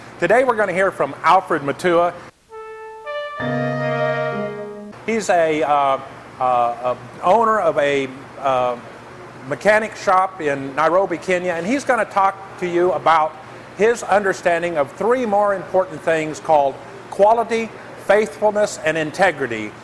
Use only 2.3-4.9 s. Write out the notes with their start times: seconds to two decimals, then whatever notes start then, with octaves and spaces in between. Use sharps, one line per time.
2.51 A4
3.06 D5
3.40 C#3 A#3 B3 D#5 A6
3.78 A#3
4.33 G#3